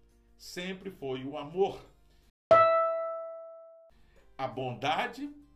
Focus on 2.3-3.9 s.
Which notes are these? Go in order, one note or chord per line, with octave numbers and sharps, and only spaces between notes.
E5